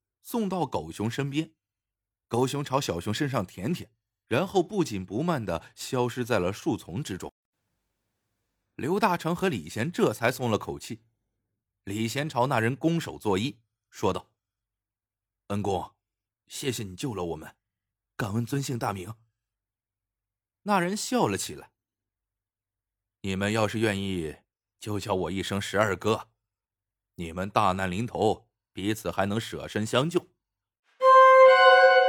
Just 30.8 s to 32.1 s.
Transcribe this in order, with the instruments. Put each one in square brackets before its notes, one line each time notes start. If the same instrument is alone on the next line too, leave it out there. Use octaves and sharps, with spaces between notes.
[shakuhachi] C5 [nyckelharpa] C6
[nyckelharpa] F#5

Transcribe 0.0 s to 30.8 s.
送到狗熊身边。狗熊朝小熊身上舔舔，然后不紧不慢的消失在了树丛之中。刘大成和李贤这才松了口气。李贤朝那人拱手作揖，说道：“恩公，谢谢你救了我们，敢问尊姓大名？”那人笑了起来：“你们要是愿意，就叫我一声十二哥。”你们大难临头，彼此还能舍身相救，